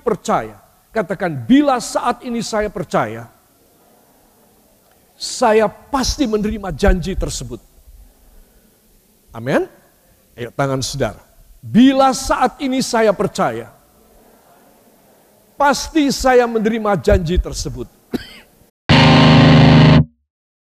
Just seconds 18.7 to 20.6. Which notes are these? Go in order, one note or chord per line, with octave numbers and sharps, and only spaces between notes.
D#2 C3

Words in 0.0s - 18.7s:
percaya, katakan bila saat ini saya percaya, saya pasti menerima janji tersebut. Amin. Ayo tangan saudara. Bila saat ini saya percaya, pasti saya menerima janji tersebut.